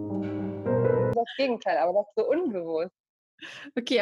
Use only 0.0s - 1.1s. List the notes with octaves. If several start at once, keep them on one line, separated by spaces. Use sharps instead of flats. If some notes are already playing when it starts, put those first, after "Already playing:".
Already playing: G#2 G#3
G3
G3
B2 A#4 C5
C5
A4 B4
B2